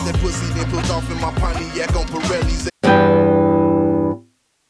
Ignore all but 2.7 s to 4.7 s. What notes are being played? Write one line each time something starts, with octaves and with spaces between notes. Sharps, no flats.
E2 G2 E3 B3 G5